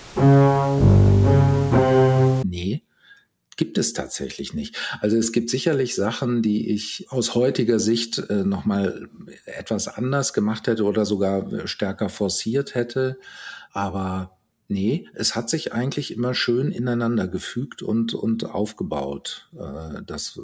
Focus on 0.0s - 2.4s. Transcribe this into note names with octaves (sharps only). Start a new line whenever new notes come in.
C#3
G1
C#3
C3